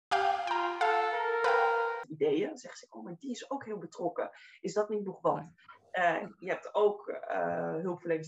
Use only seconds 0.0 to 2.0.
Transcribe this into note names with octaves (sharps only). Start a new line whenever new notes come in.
G4 F5 G5
F4 G5 A#5
A4 F5
A#4
B4 F5 G5